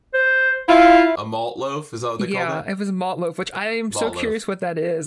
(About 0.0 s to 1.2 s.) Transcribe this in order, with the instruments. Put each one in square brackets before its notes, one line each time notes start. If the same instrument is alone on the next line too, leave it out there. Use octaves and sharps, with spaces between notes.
[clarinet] C5
[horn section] E4 F4 [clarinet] F5